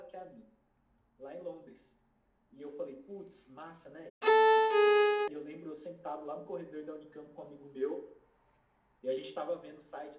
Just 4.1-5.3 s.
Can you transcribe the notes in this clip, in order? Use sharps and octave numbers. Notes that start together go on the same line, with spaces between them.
A4
G#4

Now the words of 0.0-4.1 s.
Academy, lá em Londres. E eu falei, putz, massa, né?